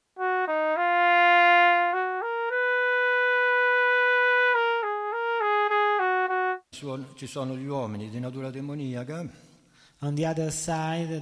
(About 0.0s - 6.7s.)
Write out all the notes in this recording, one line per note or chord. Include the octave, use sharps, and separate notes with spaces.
F#4
D#4
F4
F#4
A#4
B4
A#4
G#4
A#4
G#4
G#4
F#4
F#4